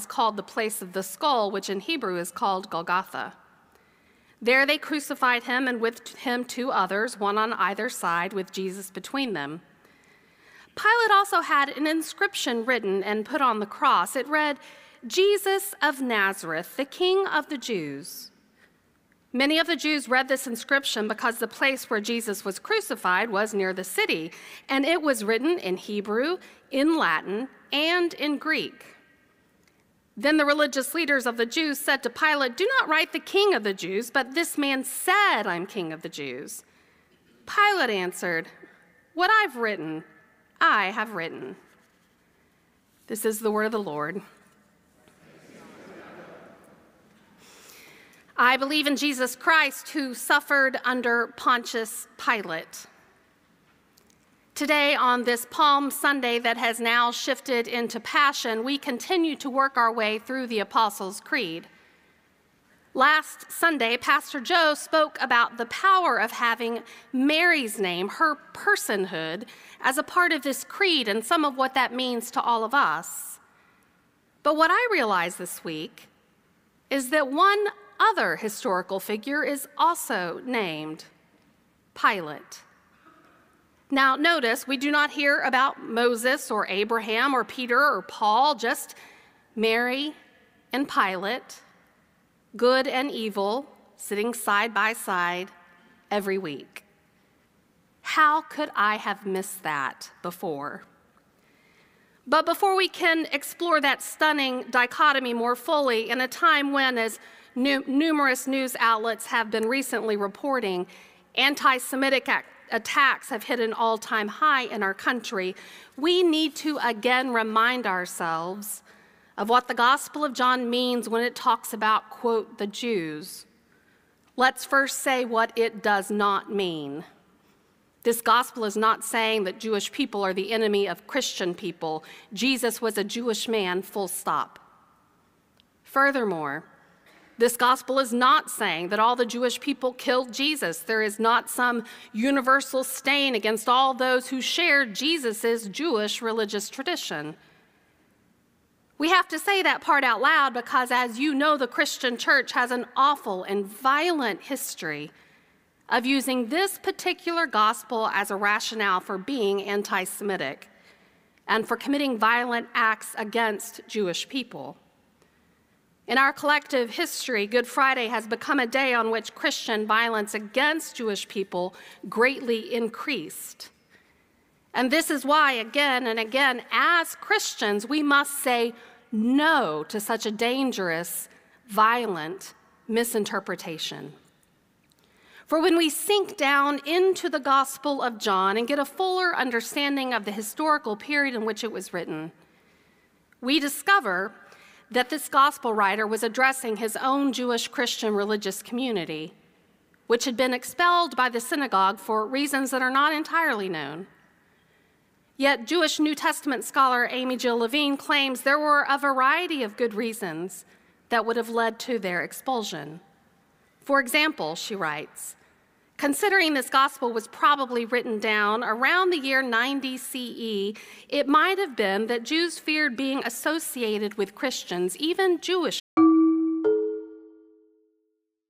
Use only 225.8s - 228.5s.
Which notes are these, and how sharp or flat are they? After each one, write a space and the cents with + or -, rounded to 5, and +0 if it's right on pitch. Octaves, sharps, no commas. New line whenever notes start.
E4 -35
A4 -40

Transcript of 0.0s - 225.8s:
is called the place of the skull, which in Hebrew is called Golgotha. There they crucified him, and with him two others, one on either side, with Jesus between them. Pilate also had an inscription written and put on the cross. It read, Jesus of Nazareth, the King of the Jews. Many of the Jews read this inscription because the place where Jesus was crucified was near the city, and it was written in Hebrew, in Latin, and in Greek. Then the religious leaders of the Jews said to Pilate, Do not write the king of the Jews, but this man said, I'm king of the Jews. Pilate answered, What I've written, I have written. This is the word of the Lord. I believe in Jesus Christ, who suffered under Pontius Pilate. Today, on this Palm Sunday that has now shifted into Passion, we continue to work our way through the Apostles' Creed. Last Sunday, Pastor Joe spoke about the power of having Mary's name, her personhood, as a part of this creed and some of what that means to all of us. But what I realized this week is that one other historical figure is also named Pilate. Now, notice we do not hear about Moses or Abraham or Peter or Paul, just Mary and Pilate, good and evil, sitting side by side every week. How could I have missed that before? But before we can explore that stunning dichotomy more fully, in a time when, as nu- numerous news outlets have been recently reporting, anti Semitic attacks have hit an all time high in our country, we need to again remind ourselves of what the Gospel of John means when it talks about, quote, the Jews. Let's first say what it does not mean. This gospel is not saying that Jewish people are the enemy of Christian people. Jesus was a Jewish man, full stop. Furthermore, this gospel is not saying that all the Jewish people killed Jesus. There is not some universal stain against all those who shared Jesus' Jewish religious tradition. We have to say that part out loud because, as you know, the Christian church has an awful and violent history of using this particular gospel as a rationale for being anti Semitic and for committing violent acts against Jewish people. In our collective history, Good Friday has become a day on which Christian violence against Jewish people greatly increased. And this is why, again and again, as Christians, we must say no to such a dangerous, violent misinterpretation. For when we sink down into the Gospel of John and get a fuller understanding of the historical period in which it was written, we discover that this gospel writer was addressing his own Jewish Christian religious community, which had been expelled by the synagogue for reasons that are not entirely known. Yet, Jewish New Testament scholar Amy Jill Levine claims there were a variety of good reasons that would have led to their expulsion. For example, she writes, Considering this gospel was probably written down around the year 90 CE, it might have been that Jews feared being associated with Christians, even Jewish